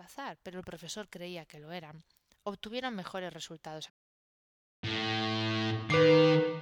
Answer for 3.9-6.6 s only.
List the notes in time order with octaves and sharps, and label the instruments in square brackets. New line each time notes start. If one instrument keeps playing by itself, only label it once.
[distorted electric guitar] A2
[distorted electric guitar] D#3 [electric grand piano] B4 D6 C7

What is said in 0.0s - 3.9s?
azar, pero el profesor creía que lo eran, obtuvieron mejores resultados